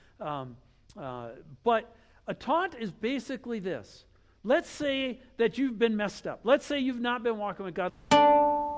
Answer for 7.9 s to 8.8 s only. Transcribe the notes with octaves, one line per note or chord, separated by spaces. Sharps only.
D4